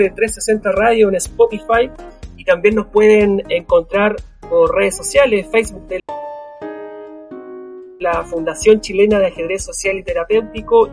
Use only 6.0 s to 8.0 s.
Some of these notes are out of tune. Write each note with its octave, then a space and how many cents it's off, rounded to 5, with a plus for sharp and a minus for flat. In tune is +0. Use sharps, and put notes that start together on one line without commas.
D5 +0 A5 +0
D#4 +0 G#4 +0
C4 +0 F#4 +0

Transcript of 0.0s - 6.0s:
de 360 Radio en Spotify y también nos pueden encontrar por redes sociales, Facebook de